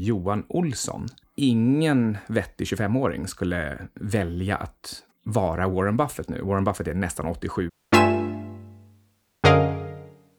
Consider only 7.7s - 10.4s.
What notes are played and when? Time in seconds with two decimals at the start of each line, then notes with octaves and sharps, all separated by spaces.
7.92 G2 A3 F4 E5 G#5 E7
9.44 F#2 D3 G#4 A#4 D#5 F5